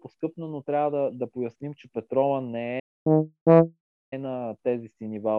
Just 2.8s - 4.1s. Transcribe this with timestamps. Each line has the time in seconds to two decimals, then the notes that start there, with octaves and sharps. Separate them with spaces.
3.06 D#3
3.47 E3